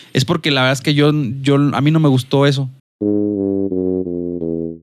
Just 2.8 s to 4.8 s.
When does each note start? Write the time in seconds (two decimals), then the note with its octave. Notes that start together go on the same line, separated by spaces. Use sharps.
3.01 G#2
3.35 G2
3.70 F#2
4.05 F2
4.40 E2